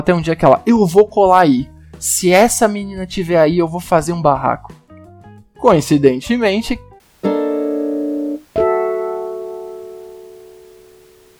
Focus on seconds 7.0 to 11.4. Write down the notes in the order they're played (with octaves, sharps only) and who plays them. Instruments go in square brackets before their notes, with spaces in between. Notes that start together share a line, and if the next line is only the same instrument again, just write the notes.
[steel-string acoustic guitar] A#3 D4 A4 C#5 D#5
[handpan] F#4 A4 E5